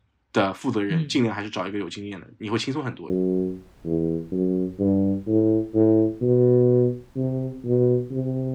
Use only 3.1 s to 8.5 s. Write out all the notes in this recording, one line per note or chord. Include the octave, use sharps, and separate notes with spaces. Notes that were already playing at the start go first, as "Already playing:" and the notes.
Already playing: F#2
E2
F#2
G2
A2
A2
B2
C3
B2
C3